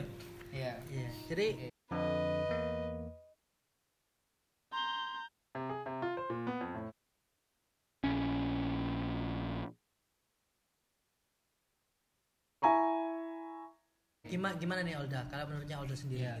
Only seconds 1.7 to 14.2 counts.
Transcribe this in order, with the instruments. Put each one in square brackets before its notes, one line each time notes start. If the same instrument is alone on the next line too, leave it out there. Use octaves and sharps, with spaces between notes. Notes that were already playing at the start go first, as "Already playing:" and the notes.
[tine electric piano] F2 D3 [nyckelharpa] B4 D#5
[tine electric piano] E2 A#3
[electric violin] A#5 G6 [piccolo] C6
[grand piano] C3
G#4
C3
F4
C5
A#2
B3
F2
A2
[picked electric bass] A#1 C#4
[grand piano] E4 E5 G#5 A#5 C#6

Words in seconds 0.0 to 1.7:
Iya. Iya. Jadi Oke.